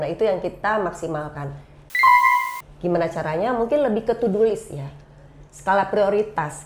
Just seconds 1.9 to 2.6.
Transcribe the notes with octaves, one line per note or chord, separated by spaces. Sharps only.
B5 C6 B6 C7